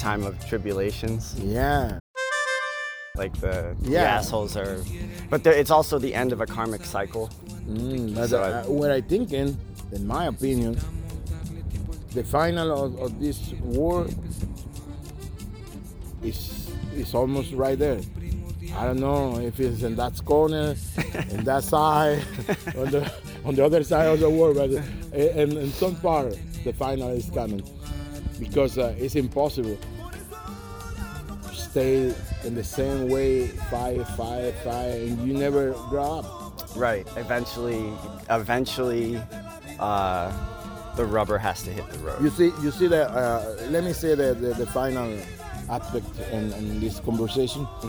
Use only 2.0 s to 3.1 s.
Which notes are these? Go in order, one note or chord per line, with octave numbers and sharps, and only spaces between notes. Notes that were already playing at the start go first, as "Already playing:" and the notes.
C5
D5
C5
D5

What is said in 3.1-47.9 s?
Like the, the assholes are, but there, it's also the end of a karmic cycle. Mm, but So uh, what I thinking, in my opinion, the final of, of this war is is almost right there. I don't know if it's in that corner, in that side, on the on the other side of the world, but in, in some part the final is coming because uh, it's impossible to stay in the same way, fight, fight, fight, and you never grow up. Right. Eventually, eventually, uh, the rubber has to hit the road. You see, you see that. Uh, let me say that the, the final aspect in, in this conversation